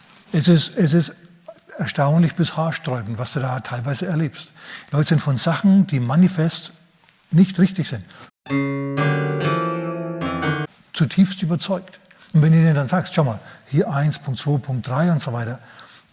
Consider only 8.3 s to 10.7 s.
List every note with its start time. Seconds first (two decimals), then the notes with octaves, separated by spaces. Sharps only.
8.46 C#3 A5
8.97 D3 F#3 G3 A#3
9.40 E3 F3
10.21 F2 E3
10.42 D3 D#3 D#4 F#5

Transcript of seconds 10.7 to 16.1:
zutiefst überzeugt. Und wenn du ihnen dann sagst, schau mal, hier 1, Punkt 2, Punkt 3 und so weiter,